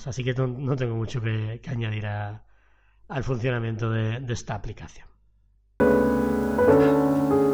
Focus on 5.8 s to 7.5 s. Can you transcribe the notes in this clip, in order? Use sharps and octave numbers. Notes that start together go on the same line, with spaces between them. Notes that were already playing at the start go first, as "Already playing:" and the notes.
Already playing: D2 C#3 G#3 B3 D4 B4 C#5
B4
D2 D3 A3 C#4 A4
G#4